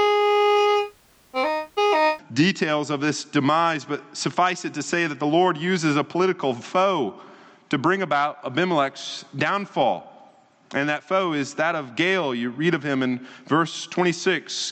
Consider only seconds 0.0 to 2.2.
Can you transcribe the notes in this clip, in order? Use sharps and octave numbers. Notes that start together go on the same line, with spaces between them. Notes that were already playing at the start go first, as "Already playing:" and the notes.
Already playing: G#4
C4
D#4
G#4
D#4